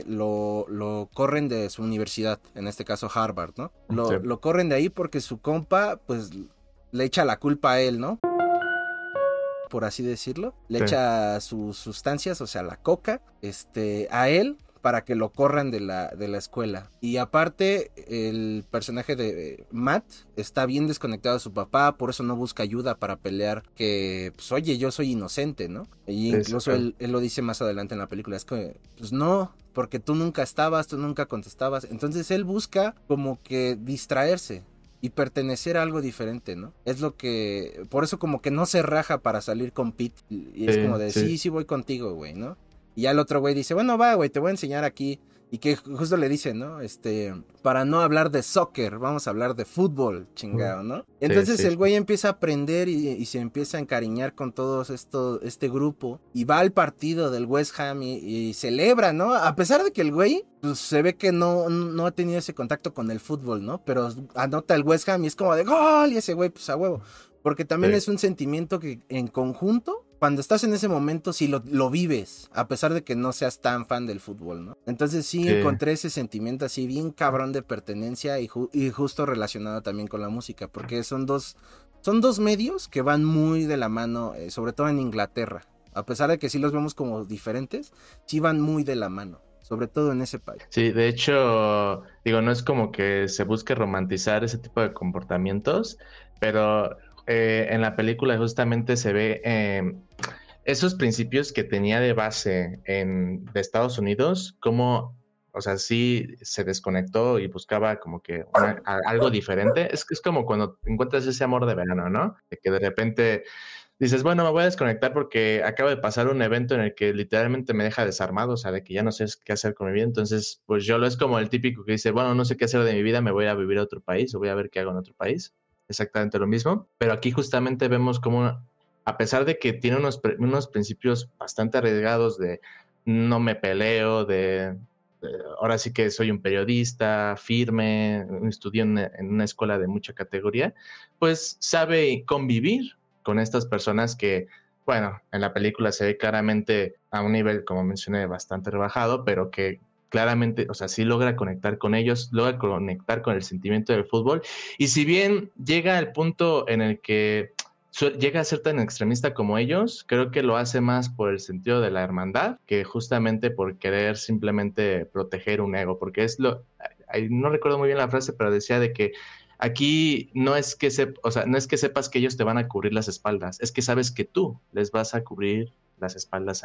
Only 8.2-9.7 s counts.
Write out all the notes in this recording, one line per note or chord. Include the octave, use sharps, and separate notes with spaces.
F4
F5
F#6
C#5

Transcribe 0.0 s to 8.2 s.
lo, lo, corren de su universidad, en este caso Harvard, ¿no? Lo, lo corren de ahí porque su compa, pues le echa la culpa a él, ¿no?